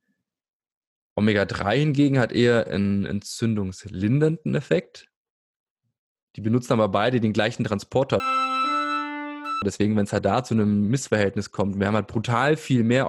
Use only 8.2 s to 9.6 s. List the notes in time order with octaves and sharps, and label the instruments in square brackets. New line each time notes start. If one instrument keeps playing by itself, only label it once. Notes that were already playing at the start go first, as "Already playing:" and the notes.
Already playing: [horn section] C4 [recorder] E6
[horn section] D4
[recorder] E6